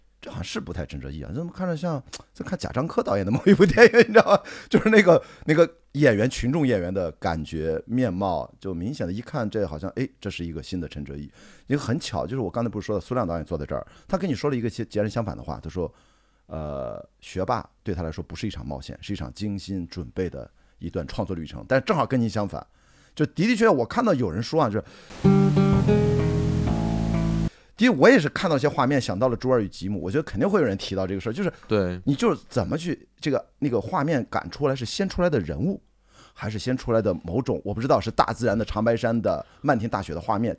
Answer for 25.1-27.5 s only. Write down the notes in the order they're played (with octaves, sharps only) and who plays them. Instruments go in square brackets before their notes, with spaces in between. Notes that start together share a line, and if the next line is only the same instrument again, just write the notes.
[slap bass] D3 [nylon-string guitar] G3
[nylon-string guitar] G3
[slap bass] E1
[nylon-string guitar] G#3
[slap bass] D#3
A1
E3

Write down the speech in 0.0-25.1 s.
这好像是不太真哲意啊，怎么看着像在看贾樟柯导演的某一部电影，你知道吗？就是那个那个演员群众演员的感觉面貌，就明显的一看，这好像哎，这是一个新的陈哲艺。一个很巧，就是我刚才不是说的苏亮导演坐在这儿，他跟你说了一个截截然相反的话，他说，呃，学霸对他来说不是一场冒险，是一场精心准备的一段创作旅程。但是正好跟您相反，就的的确确，我看到有人说啊，就是。